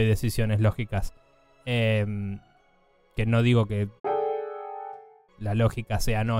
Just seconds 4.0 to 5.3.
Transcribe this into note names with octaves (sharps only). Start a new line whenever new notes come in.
G#4 A4 D5 F#5 G5